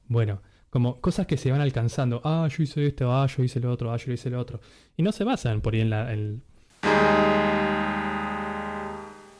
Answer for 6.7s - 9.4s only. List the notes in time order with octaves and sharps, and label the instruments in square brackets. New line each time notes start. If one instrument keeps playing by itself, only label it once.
[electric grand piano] D#2 G3 G#3 D#4 G#4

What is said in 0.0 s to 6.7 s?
Bueno, como cosas que se van alcanzando, ah, yo hice esto, ah, yo hice lo otro, ah, yo hice lo otro. Y no se basan por ahí en, la- en